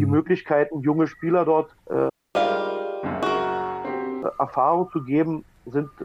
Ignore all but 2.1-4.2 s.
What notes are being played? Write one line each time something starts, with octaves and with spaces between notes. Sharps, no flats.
G3 G#3 D#4 F4 A#4 F5
F#1 C#2 F#2
F#4 A#4
C4 G4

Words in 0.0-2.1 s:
Die Möglichkeiten, junge Spieler dort äh,